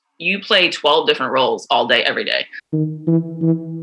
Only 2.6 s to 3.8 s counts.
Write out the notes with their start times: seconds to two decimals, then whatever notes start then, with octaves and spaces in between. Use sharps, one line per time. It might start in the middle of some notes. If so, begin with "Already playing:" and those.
2.73 D#3
3.07 E3
3.41 E3